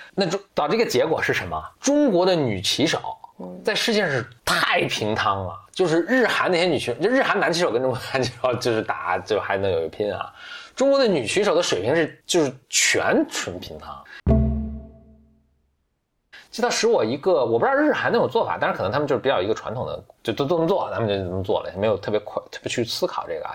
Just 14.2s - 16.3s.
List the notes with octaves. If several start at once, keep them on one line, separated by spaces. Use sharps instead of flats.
C#2 C3 A3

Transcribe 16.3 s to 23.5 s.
这倒使我一个，我不知道日韩那种做法，但是可能他们就是比较一个传统的，就都都能做，他们就这么做了，没有特别快特别去思考这个啊。